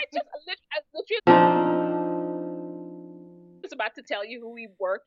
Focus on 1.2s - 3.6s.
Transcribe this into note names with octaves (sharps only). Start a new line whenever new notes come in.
F3 C4 D4 D#4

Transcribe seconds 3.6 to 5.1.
was about to tell you who we worked